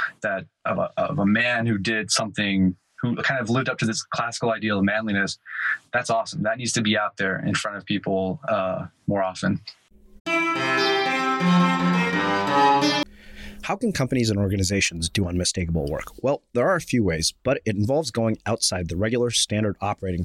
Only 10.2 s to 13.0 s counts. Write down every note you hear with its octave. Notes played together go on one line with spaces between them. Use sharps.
E4
C3
G4
C4
F3
C4
F2
A#3
G2
C#3
D4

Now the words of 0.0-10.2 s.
that of a, of a man who did something who kind of lived up to this classical ideal of manliness, that's awesome. That needs to be out there in front of people uh, more often.